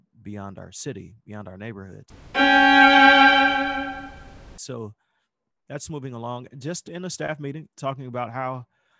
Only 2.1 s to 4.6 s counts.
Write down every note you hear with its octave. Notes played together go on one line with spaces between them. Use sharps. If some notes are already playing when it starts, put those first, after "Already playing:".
C#4 G5